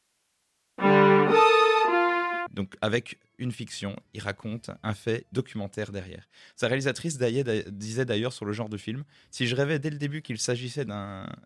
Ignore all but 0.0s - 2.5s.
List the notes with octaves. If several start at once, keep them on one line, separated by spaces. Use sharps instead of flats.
D3 G3
A4 A#4 A5 D#6
F4